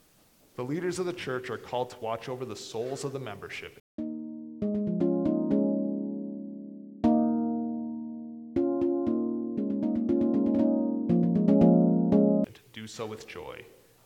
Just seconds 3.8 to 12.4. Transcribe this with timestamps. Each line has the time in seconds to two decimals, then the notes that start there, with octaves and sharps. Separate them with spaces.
3.98 A#3 D#4
4.62 G#3
4.75 G#3
4.87 F3
5.00 C#4 F4
5.25 A#3 D#4
5.51 G#3 C#4
7.04 A#3 D#4
8.56 C#4 F4
8.81 C#4 F4
9.07 A#3 D#4
9.57 G#3 C#4
9.70 G#3 C#4
9.83 A#3 D#4
9.96 A#3 D#4
10.09 C#4 F4
10.21 A#3 D#4
10.34 G#3 C#4
10.46 A#3 D#4
10.54 C#4
10.59 A#3 D#4
11.09 F3 A#3
11.23 F3
11.35 G#3
11.48 G#3 C#4
11.61 F3 A#3
12.12 G#3 C#4